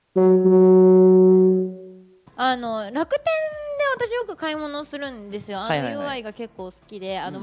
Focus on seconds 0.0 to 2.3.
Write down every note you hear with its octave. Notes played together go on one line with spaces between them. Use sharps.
F#3
F#3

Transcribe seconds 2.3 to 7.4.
あの楽天で私よく買い物するんですよ、あの UI が結構好きで、あのうん。